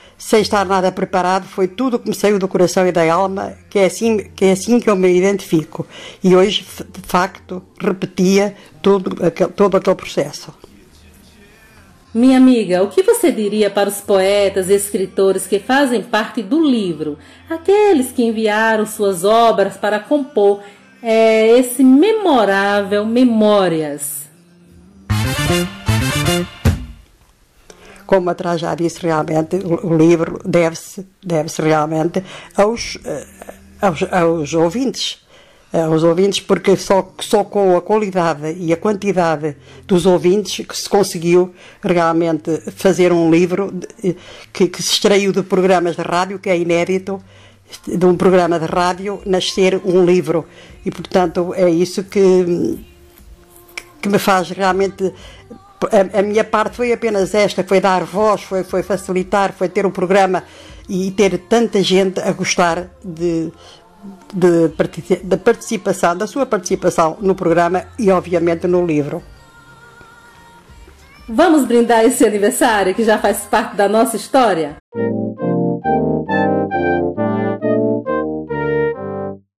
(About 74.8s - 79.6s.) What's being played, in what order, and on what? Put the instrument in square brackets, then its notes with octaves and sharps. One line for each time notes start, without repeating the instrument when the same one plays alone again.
[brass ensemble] A2 G3 C4 A#4
C3 F3 A#3 D4 C5
D#2 D#3 A3 C4 G5
G2 D#3 G3 C4 A5
F2 D3 F3 G5
A2 G3 D4
A#2 A3 D4 D#5
D#2 D#3 A#3 C5
D2 D3 A3 A#4
G2 D3 G3 C4